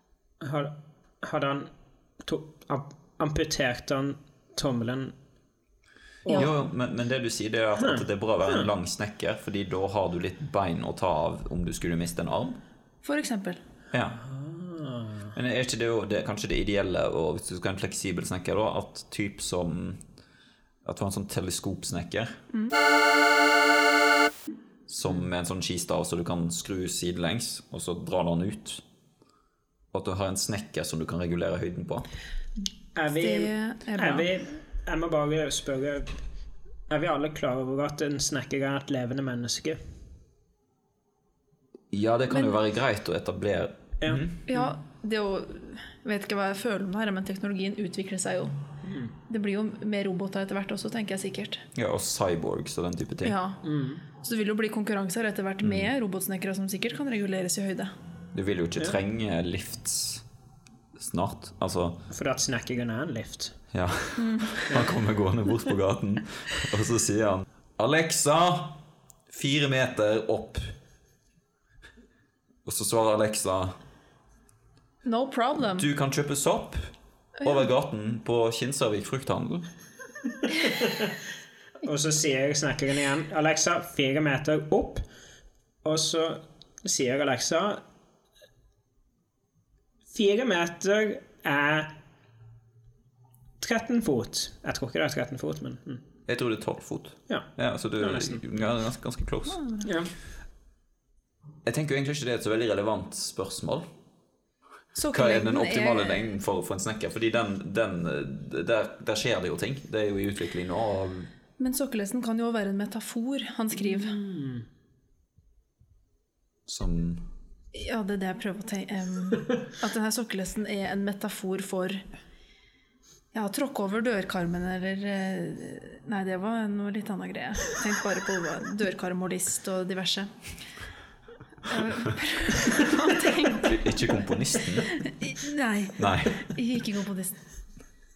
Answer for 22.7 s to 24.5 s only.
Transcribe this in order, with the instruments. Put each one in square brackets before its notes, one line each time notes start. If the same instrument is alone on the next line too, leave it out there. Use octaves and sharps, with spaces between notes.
[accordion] D4 A4 F5 F6 F#6